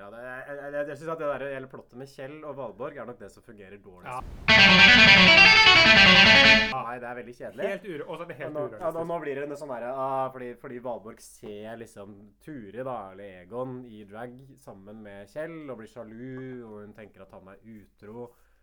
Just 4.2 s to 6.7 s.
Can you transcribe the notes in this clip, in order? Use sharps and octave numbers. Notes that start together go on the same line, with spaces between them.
A3
G3
F#3
G3
B3
A3
G3
F#3
E4
G4
A4
A4
F#4
E4
A3
G3
F#3
G3
A3
C#4
A3